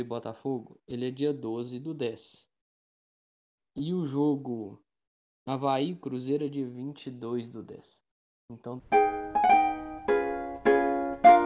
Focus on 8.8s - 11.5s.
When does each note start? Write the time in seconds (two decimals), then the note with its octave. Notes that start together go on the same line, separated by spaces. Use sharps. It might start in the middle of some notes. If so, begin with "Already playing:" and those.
8.92 D#4 G#4 B4 G5
9.35 G#5
9.44 F#5
9.49 D#4 G#4 B4 G5
10.08 C#4 F4 G#4 B4
10.65 C#4 F4 G#4 B4
11.24 D4 F4 A#4 F5